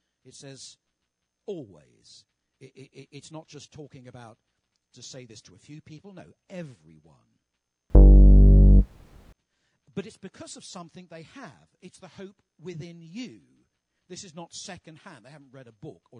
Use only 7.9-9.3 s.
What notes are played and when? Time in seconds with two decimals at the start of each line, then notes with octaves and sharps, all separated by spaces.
7.95 G1